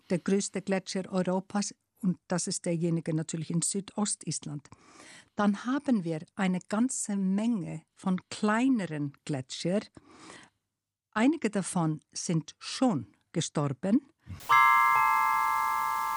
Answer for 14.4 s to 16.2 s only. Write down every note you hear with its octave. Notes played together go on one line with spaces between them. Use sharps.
A#5 C6 D6 E6 G#6 C7
A5